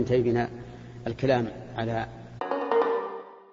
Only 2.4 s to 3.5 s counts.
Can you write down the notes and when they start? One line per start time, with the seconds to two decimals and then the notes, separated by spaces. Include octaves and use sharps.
2.41 F#3
2.51 C#4
2.61 B3
2.71 A#3
2.82 G3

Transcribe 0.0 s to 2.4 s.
ينتهي بنا الكلام على